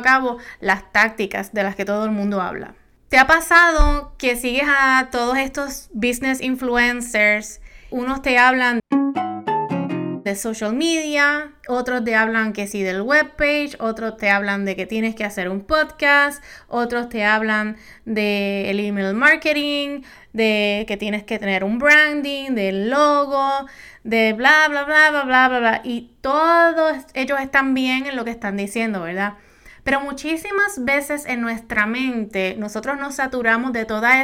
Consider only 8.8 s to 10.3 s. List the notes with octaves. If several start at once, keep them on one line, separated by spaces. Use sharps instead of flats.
C#4
G#2 E4 F#5 C6
D#2 D#3 G#4 A5
C#2 G#2 F3 C4 C#4
C3 F3 D#4